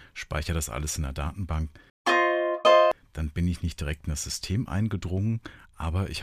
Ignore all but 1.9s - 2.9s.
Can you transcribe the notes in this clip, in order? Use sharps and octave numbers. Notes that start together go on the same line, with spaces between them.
F4 C5 D#5 C#6
F4 C5 D#5